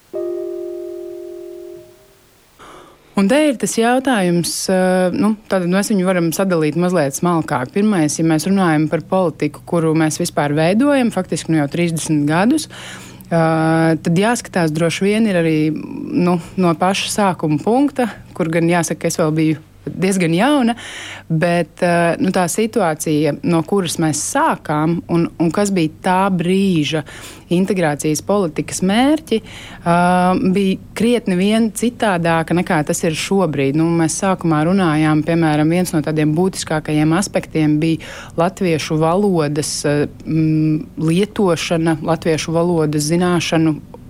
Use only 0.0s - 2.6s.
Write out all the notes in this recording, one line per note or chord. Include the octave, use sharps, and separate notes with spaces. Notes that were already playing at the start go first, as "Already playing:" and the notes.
F4 G4 D#5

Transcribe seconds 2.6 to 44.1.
Un te ir tas jautājums, nu, tad mēs viņu varam sadalīt mazliet smalkāk. Pirmais, ja mēs runājam par politiku, kuru mēs vispār veidojam, faktiski nu jau 30 gadus, Uh, tad jāskatās, droši vien ir arī nu, no paša sākuma punkta, kur gan jāsaka, es vēl biju diezgan jauna, bet eh, nu, tā situācija, no kuras mēs sākām, un, un kas bija tā brīža integrācijas politikas mērķi, uh, bija krietni vien citādāka nekā tas ir šobrīd. Nu, mēs sākumā runājām, piemēram, viens no tādiem būtiskākajiem aspektiem bija latviešu valodas mm, lietošana, latviešu valodas zināšanu